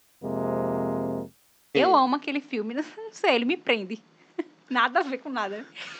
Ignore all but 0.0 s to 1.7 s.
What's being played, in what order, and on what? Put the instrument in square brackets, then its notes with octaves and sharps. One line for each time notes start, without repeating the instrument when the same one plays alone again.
[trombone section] F2 C3 G#3 A#3